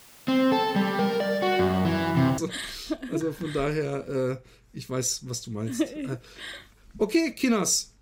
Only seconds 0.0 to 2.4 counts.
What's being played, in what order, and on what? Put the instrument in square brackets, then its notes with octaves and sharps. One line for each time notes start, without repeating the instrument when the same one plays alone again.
[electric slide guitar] C4
A4
G3
A#4
D5
F#4
F#2
E3
C3